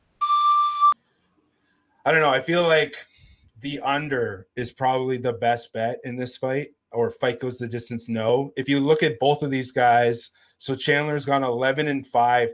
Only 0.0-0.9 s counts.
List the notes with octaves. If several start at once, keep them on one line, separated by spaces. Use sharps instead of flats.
D6